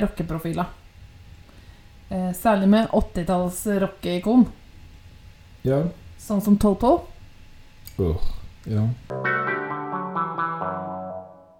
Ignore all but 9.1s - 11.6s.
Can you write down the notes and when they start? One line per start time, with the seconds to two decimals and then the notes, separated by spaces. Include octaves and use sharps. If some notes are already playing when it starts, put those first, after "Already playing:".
Already playing: C2
9.24 A3 F#4
9.47 D3 G4
9.70 D3
9.92 F#3
10.15 E3
10.38 E3
10.61 F#2